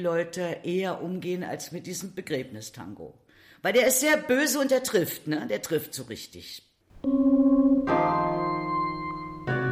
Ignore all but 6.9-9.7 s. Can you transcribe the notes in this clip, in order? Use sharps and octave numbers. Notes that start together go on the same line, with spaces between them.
C4 C#4
D#3 F3 G4 C6
C3 F#4 C#5 D5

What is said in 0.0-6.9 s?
Leute eher umgehen als mit diesem Begräbnistango. Weil der ist sehr böse und der trifft, ne? Der trifft so richtig.